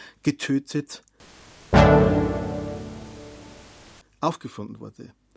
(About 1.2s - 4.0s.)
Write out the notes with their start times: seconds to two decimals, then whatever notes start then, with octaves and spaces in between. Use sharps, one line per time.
1.73 B1 F#2 A2 D3 D4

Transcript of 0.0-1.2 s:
getötet